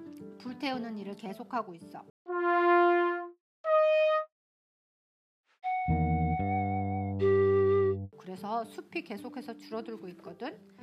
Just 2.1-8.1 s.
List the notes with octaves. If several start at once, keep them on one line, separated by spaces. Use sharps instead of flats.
F4
D#5
F#5
E2 D#3 A#3
G2
G4